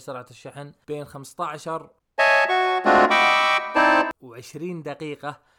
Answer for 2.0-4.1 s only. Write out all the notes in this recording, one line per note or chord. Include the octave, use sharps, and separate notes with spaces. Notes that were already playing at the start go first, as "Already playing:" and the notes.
C#5 D#5 E5 G#5 A5
F#4 C#6
G#3 A3 C4 D4 F4 F#4
D#5 G5 B5 C#6 D6 E6
C4 D#4 E4 C5 D5 A5